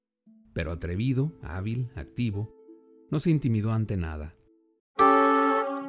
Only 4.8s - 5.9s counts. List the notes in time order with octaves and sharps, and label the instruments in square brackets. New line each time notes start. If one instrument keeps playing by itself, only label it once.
[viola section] C#4 [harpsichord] G4 [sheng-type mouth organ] A4